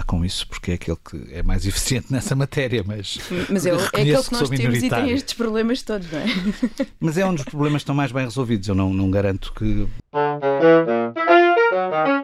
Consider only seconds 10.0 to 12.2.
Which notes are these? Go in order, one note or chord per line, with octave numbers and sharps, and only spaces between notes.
D3
C#3
E3
A#2
E4
F4
A#4
F#3
D#3
C#4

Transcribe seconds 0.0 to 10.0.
com isso, porque é aquele que é mais eficiente nessa matéria, mas. Mas é, é aquele que nós temos e tem estes problemas todos, não é? Mas é um dos problemas que estão mais bem resolvidos. Eu não, não garanto que,